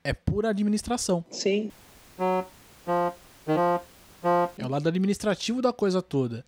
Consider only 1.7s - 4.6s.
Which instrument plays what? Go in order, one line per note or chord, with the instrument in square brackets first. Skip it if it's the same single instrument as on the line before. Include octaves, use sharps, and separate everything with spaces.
[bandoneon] F#3
F3
D#3
F3
F3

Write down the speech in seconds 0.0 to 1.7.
é pura administração. Sim.